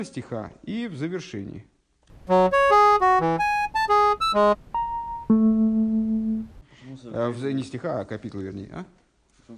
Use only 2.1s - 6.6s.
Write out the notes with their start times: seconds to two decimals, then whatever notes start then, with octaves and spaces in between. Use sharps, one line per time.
2.29 F#3
2.52 C#5
2.71 G#4
3.01 F#4
3.20 E3
3.39 G#5
3.75 A5
3.89 G#4
4.21 E6
4.34 G#3
4.74 A#5
5.30 A3